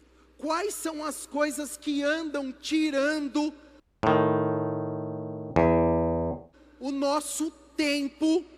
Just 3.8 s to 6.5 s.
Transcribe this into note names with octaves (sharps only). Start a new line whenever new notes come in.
A2 D#3
E2